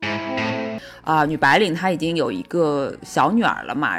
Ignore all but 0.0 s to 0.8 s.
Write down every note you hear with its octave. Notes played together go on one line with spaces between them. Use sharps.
G#2 E4
C4
A2
A3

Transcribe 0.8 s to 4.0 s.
啊女白领，她已经有一个小女儿了嘛。